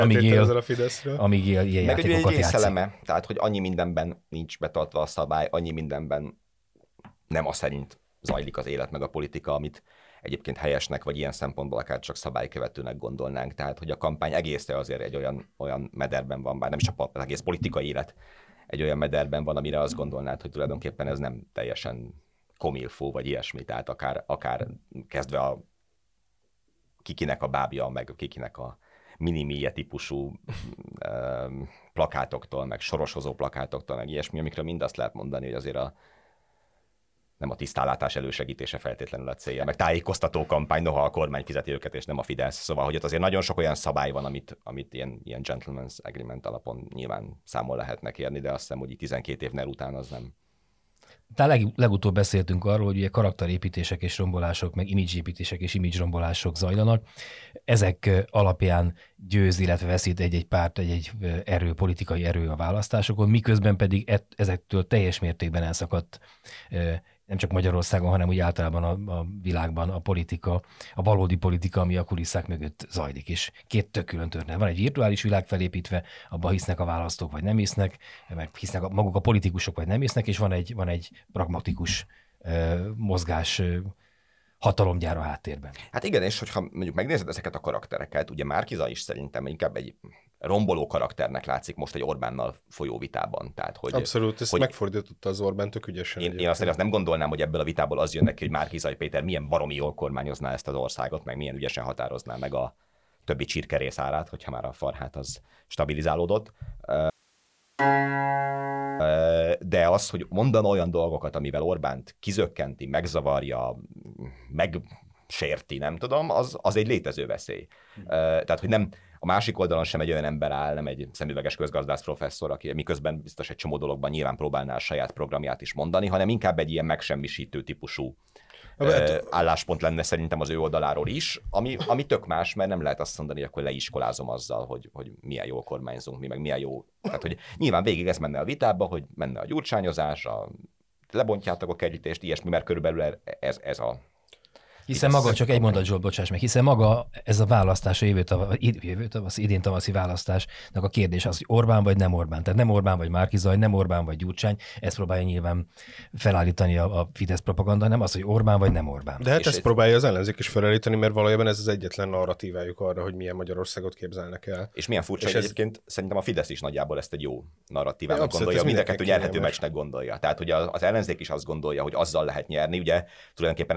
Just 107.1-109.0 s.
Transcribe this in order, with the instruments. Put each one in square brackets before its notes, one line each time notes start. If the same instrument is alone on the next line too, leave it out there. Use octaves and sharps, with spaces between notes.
[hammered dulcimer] C#3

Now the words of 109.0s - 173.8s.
De az, hogy mondana olyan dolgokat, amivel Orbánt kizökkenti, megzavarja, meg sérti, nem tudom, az, az egy létező veszély. Hm. Tehát, hogy nem, a másik oldalon sem egy olyan ember áll, nem egy szemüveges közgazdász professzor, aki miközben biztos egy csomó dologban nyilván próbálná a saját programját is mondani, hanem inkább egy ilyen megsemmisítő típusú hát, álláspont lenne szerintem az ő oldaláról is, ami, ami tök más, mert nem lehet azt mondani, hogy akkor leiskolázom azzal, hogy, hogy milyen jól kormányzunk mi, meg milyen jó. Tehát, hogy nyilván végig ez menne a vitába, hogy menne a gyurcsányozás, a lebontjátok a kerítést, ilyesmi, mert körülbelül ez, ez a hiszen maga, csak egy mondat Zsolt, bocsáss meg, hiszen maga ez a választás, a jövő, tavasz, jövő tavasz, idén tavaszi választásnak a kérdés az, hogy Orbán vagy nem Orbán. Tehát nem Orbán vagy Márkizaj, nem Orbán vagy Gyurcsány, ezt próbálja nyilván felállítani a, a Fidesz propaganda, nem az, hogy Orbán vagy nem Orbán. De hát és ezt ez... próbálja az ellenzék is felállítani, mert valójában ez az egyetlen narratívájuk arra, hogy milyen Magyarországot képzelnek el. És milyen furcsa, és ez... egyébként szerintem a Fidesz is nagyjából ezt egy jó narratívának gondolja, mindenket nyerhető meccsnek gondolja. Tehát, hogy az ellenzék is azt gondolja, hogy azzal lehet nyerni, ugye tulajdonképpen